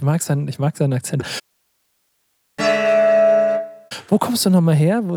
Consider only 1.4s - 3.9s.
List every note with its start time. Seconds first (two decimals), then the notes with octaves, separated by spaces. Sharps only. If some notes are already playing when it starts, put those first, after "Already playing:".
2.58 D3 G#3 E5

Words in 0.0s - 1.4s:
mag, seinen, ich mag seinen Akzent.